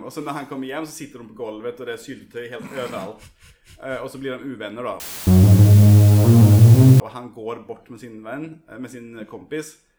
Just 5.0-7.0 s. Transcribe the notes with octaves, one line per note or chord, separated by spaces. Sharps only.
F#2
G#2
G#2
A#2
G#2
A#2
C3